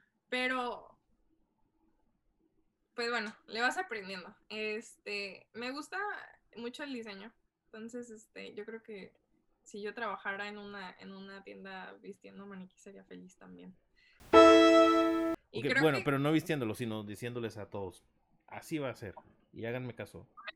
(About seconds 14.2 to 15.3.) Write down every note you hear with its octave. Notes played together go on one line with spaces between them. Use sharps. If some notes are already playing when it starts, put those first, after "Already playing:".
E4 A4 E5